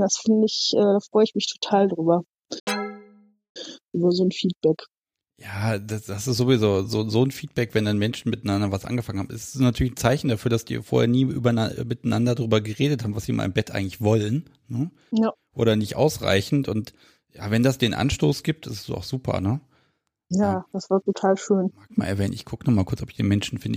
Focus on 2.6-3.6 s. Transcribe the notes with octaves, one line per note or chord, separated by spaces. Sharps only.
G#3 B4 G5 E6 G#6 C7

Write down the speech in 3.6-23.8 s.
über so ein Feedback. Ja, das, das ist sowieso so, so ein Feedback, wenn dann Menschen miteinander was angefangen haben. ist natürlich ein Zeichen dafür, dass die vorher nie miteinander darüber geredet haben, was sie mal im Bett eigentlich wollen. Ne? Ja. Oder nicht ausreichend. Und ja, wenn das den Anstoß gibt, ist es auch super, ne? Ja, das war total schön. Mag mal erwähnen, ich gucke noch mal kurz, ob ich den Menschen finde.